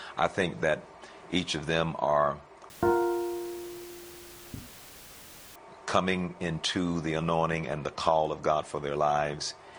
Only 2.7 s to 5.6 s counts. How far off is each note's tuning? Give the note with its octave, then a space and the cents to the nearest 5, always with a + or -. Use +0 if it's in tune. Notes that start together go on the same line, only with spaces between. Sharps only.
F4 +0 A#4 +0 F#5 +0